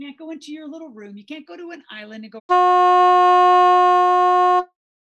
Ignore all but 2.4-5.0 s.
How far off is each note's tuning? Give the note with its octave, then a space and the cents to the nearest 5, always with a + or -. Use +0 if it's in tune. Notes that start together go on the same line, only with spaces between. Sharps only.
F#4 -45